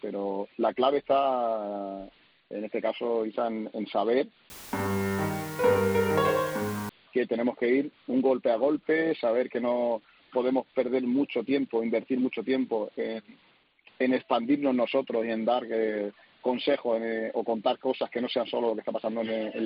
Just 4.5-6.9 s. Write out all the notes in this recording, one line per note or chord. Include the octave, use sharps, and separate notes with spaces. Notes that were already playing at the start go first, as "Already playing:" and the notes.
G2
D#3
B4
G2 A#4
A#4
D#3
C#5
C5
G#2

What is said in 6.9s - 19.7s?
que tenemos que ir un golpe a golpe, saber que no podemos perder mucho tiempo, invertir mucho tiempo en, en expandirnos nosotros y en dar eh, consejos eh, o contar cosas que no sean solo lo que está pasando en, en